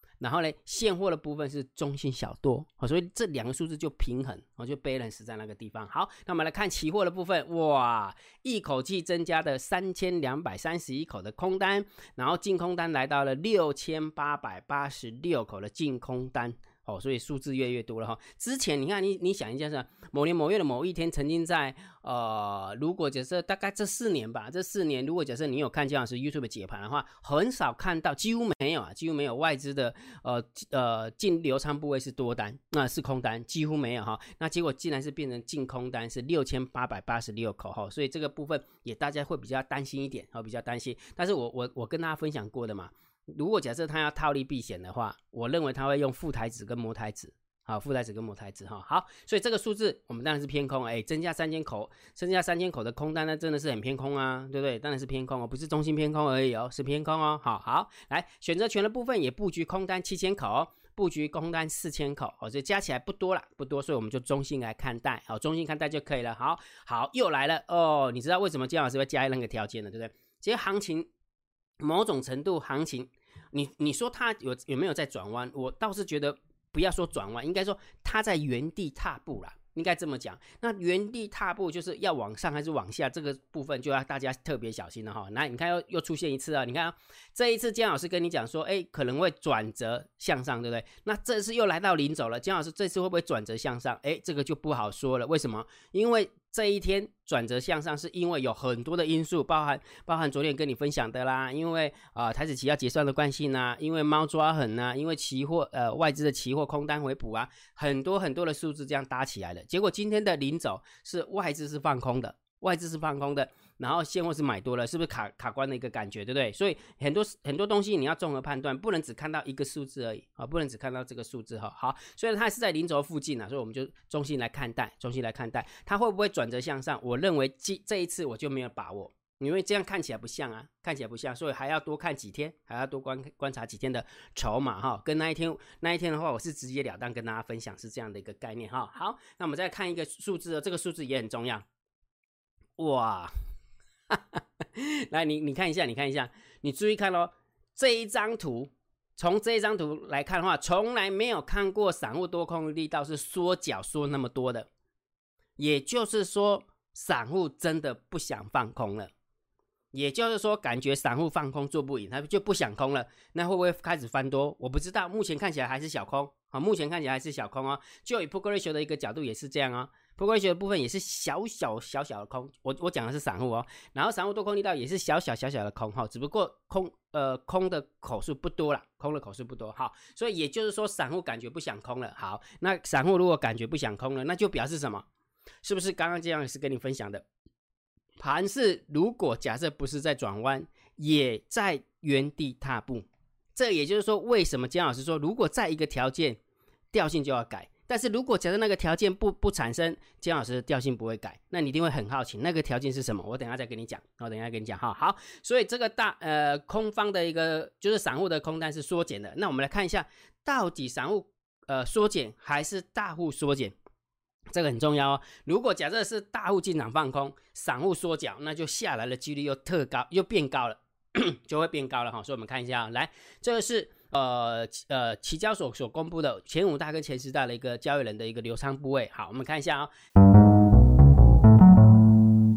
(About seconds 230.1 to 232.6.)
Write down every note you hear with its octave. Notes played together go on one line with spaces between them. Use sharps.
G2
G#2
B1
C#2
A#1
A2
F#3
A2